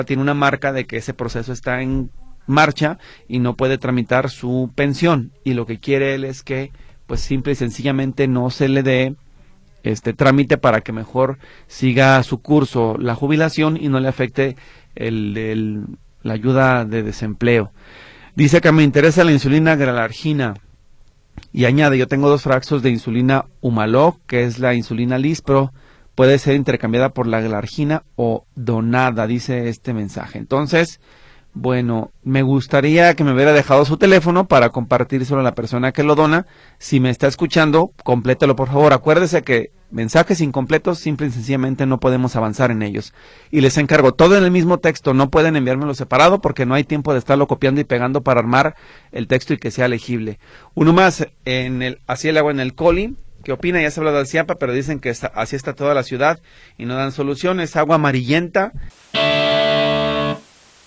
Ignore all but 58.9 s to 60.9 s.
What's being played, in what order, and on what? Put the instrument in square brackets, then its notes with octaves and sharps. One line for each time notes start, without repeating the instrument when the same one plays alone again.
[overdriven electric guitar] A3 D4 [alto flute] E5